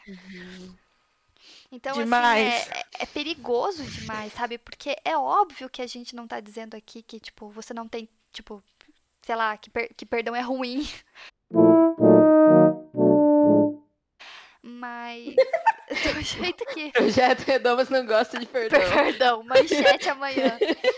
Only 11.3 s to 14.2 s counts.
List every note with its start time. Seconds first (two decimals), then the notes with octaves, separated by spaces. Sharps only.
11.52 A#2 F3 A3 E4
12.00 A#2 F#3 A3 D#4
12.48 D#3 F#3 A#3
12.96 B2 F#3 A3 D4
13.44 A2 F3 G#3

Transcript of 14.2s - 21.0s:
Mas do jeito que. Projeto Redomas não gosta de perdão. Perdão, manchete amanhã.